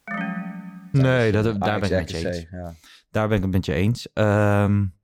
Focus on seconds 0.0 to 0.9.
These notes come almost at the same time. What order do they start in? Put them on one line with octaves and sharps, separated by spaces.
G#3 F3 F#3 C#4 A3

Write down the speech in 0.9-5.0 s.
Nee, dat- eh, daar ben ik met je eens. Ja, Daar ben ik het met je eens. Ehm,